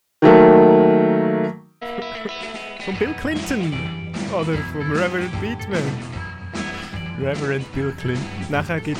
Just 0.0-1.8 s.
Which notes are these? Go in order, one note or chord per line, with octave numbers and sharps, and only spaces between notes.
D#3 F#3 A3 A#3